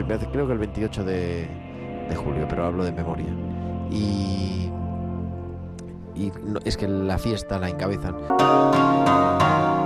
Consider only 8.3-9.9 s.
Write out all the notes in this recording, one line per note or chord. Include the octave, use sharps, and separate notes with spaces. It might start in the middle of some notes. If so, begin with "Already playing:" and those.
Already playing: A#3 C#4 F#4
C#3 D#4
F3 A#3 C#4 F4
F#2 D#4
D#3 F#3 A#3 C#4 F4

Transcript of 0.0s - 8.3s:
creo que el 28 de, de julio, pero hablo de memoria. Y es que la fiesta la encabezan.